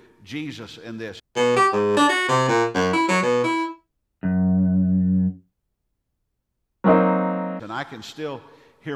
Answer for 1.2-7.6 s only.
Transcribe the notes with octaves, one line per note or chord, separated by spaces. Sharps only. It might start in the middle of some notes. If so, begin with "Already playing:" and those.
B2
G4
G#2
D4
F#4
C3
A#2
F#2
E4
F#3
B2
E4
F#2
F#3 A#3 C4 D#4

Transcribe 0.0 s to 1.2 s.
Jesus in this,